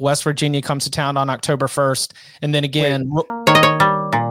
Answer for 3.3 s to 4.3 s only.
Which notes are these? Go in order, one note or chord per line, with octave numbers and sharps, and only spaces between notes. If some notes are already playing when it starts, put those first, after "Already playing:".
Already playing: A#3
D#3 C#5
D#5
C#5
G3
A#2